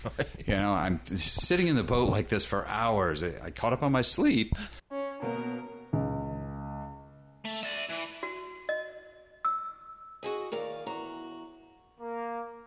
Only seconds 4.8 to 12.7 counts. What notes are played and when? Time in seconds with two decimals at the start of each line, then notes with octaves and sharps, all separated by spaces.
4.90 C#4
5.22 B2 A#3 B3 A#4
5.93 C#2
7.45 A3
7.63 D5 E5
7.90 E3
8.23 F#4
8.69 D#5
9.45 E6
10.23 F#4 G#4 D#5
10.52 D#2 A#4 D5 F5
10.87 E2 F#4 A#5
11.99 A#3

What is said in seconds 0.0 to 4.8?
You know, I'm sitting in the boat like this for hours. I caught up on my sleep,